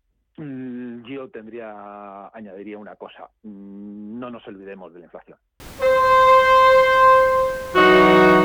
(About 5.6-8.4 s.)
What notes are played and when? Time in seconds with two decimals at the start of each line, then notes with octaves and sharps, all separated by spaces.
5.81 C5
7.75 E3 F#3 D#4 F#4